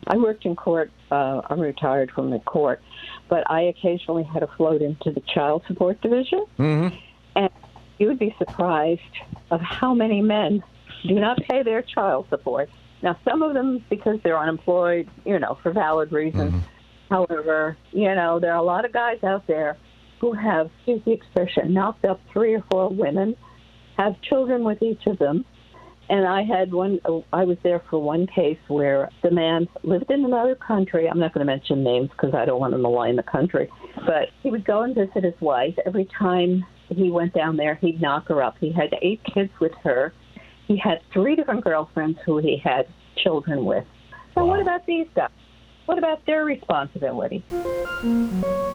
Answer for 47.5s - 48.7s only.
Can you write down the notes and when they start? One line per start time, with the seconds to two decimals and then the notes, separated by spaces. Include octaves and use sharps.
47.51 F4
47.65 C5
47.85 F6
48.03 A#3
48.31 F#3
48.43 C#5